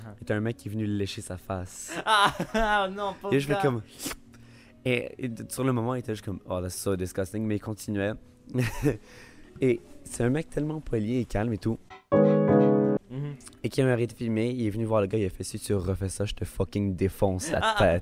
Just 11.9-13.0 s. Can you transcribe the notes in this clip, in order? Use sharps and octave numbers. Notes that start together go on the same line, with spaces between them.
D#3 G#3 B3 C#5
C#3 G#3 B3 D#4